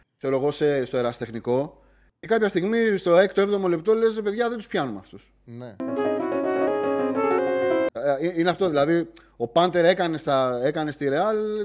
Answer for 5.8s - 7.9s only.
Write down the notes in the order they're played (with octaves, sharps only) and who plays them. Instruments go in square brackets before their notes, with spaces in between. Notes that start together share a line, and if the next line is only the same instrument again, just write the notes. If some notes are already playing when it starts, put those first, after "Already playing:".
Already playing: [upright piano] C4 E4
C#4
[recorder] G#4
[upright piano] D#4
[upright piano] E4 [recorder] F#4
[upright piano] C#4
[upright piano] D#4 [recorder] F#4
[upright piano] C#4
D#4
[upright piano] C#4 [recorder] G#4
[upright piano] C#4
C4
[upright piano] C#4 [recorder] A4
[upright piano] G#4
F#4
[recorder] C5
[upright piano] F#4
F#4
E4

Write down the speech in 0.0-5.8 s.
σε, στο εραστεχνικό και κάποια στιγμή στο 6ο-7ο λεπτό λες παιδιά δεν τους πιάνουμε αυτούς. Ναι.